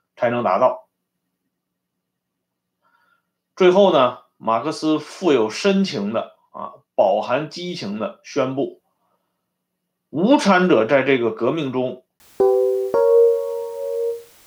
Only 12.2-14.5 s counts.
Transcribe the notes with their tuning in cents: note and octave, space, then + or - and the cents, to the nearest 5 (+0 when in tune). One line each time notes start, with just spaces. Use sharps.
G4 -20 B4 +30
A#4 +0 C#5 +0